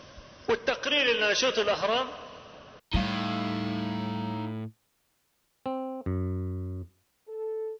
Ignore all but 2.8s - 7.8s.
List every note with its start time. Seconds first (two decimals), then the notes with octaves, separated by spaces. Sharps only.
2.94 A2 G3 D#4 F5
5.66 C4
6.06 F#2
7.28 A4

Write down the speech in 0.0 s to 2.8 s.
والتقرير اللي نشرته الأهرام